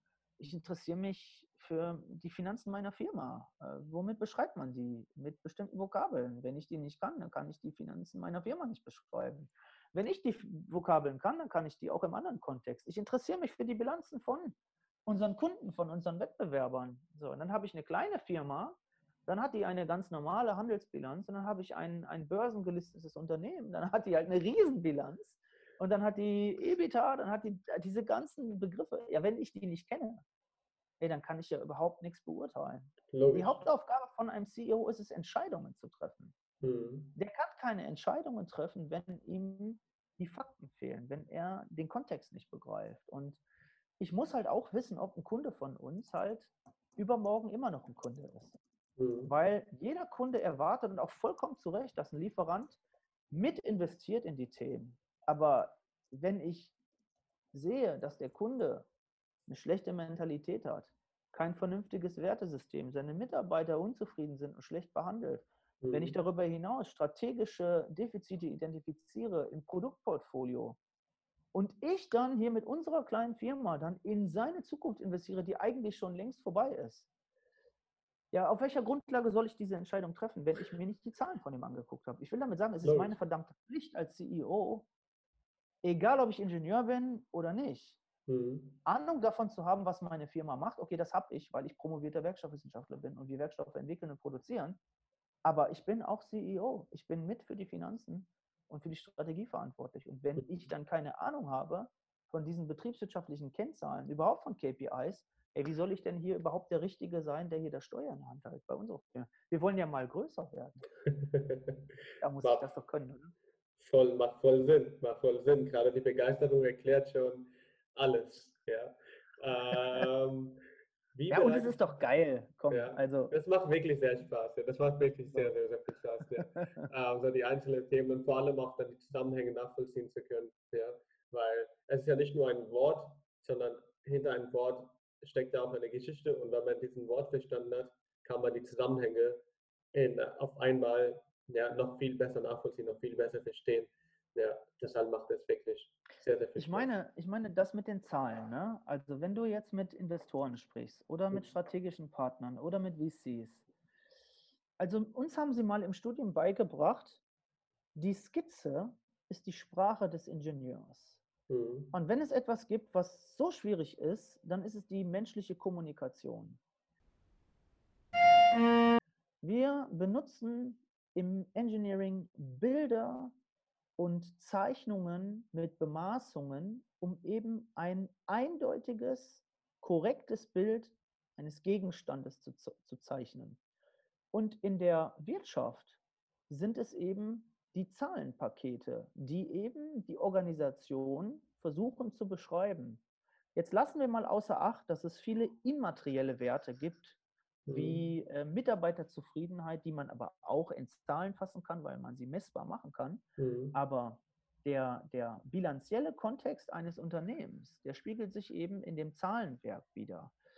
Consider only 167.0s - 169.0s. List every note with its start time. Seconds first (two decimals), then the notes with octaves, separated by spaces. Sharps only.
168.15 F5
168.55 A#3